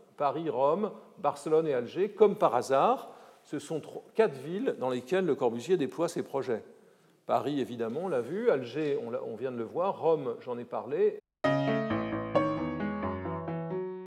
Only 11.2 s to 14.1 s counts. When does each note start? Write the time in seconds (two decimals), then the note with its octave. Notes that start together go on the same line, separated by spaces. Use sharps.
11.44 C#3 D#5
11.67 A3
11.90 A1
12.12 A1
12.35 D#3 C#5
12.57 E2
12.80 G#3
13.03 F#2
13.25 E3
13.48 E3
13.70 F#3